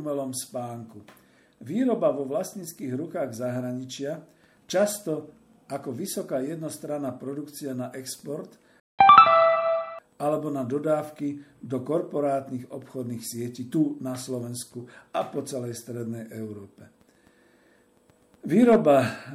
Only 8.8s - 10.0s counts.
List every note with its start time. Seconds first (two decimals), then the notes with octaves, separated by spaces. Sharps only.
9.00 G5
9.09 D6
9.18 E6
9.26 E5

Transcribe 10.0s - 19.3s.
alebo na dodávky do korporátnych obchodných sietí tu na Slovensku a po celej strednej Európe. Výroba